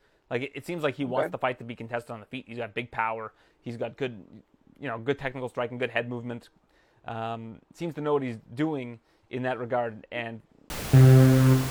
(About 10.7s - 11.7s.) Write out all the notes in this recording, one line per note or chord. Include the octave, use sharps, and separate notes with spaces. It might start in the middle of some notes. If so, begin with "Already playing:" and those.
C3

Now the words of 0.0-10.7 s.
Like it, it seems like he wants Okay. the fight to be contested on the feet. He's got big power. He's got good, you know, good technical striking, good head movement. Um, seems to know what he's doing in that regard, and